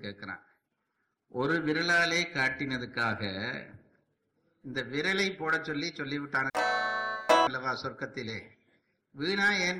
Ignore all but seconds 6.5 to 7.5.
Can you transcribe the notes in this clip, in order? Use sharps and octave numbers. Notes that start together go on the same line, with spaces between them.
B2 F#3 A3
B2 F#3 E4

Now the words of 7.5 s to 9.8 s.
அல்லவா சொர்க்கத்திலே? வீணா ஏன்